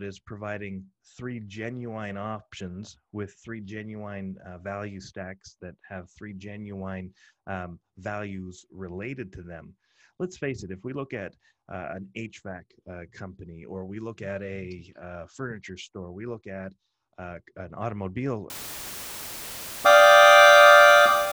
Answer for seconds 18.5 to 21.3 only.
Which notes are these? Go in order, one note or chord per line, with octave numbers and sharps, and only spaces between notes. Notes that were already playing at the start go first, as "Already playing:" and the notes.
D5 F5 G5 D6 D#6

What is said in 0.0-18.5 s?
is providing three genuine options with three genuine uh, value stacks that have three genuine um, values related to them. Let's face it, if we look at uh, an HVAC uh, company or we look at a uh, furniture store, we look at uh, an automobile